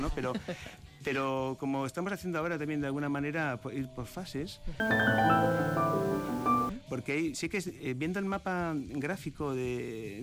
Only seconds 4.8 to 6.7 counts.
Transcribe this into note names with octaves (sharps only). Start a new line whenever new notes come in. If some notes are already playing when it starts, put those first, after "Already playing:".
Already playing: A3 G6
A2 A6
G6
A2 F#6
G5
E3
E6
C4
D3
E4 D6
G3
D4
B2
B2 D6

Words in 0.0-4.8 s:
¿no? Pero, pero como estamos haciendo ahora también de alguna manera ir por fases,